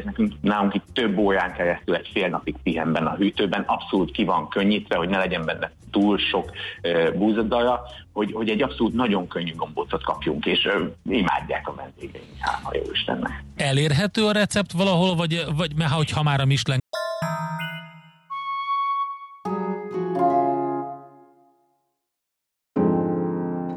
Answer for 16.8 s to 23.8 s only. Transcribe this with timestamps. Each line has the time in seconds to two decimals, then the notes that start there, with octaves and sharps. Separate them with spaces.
16.93 D#5 E5 C6 F6 A6
17.22 D#3 E3 A#5 G6 G#6
17.59 F#6 C7 D#7 F7 F#7
18.30 C#6
19.45 F#3 G3 G#4
19.91 E3 F3 F#4
20.15 C#3 F4
20.30 E5
22.76 F2 G#2 D3 G#3 C4 A4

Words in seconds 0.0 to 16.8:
nekünk nálunk itt több órán keresztül egy fél napig pihenben a hűtőben, abszolút ki van könnyítve, hogy ne legyen benne túl sok búzadara, hogy, hogy egy abszolút nagyon könnyű gombócot kapjunk, és ö, imádják a vendégeink, hála jó Istennek. Elérhető a recept valahol, vagy, vagy mert hogyha már a Michelin